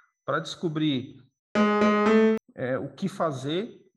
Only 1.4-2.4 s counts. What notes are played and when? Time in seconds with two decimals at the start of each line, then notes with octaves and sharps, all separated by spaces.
1.55 G#3
1.81 G#3
2.06 A3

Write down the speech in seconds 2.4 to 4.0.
é, o que fazer.